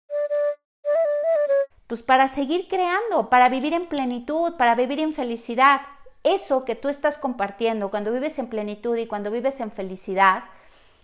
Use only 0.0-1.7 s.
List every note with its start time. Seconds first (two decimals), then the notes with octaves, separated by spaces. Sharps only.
0.11 D5
0.30 D5
0.85 D5
0.95 E5
1.05 D5
1.24 E5
1.36 D5
1.48 C#5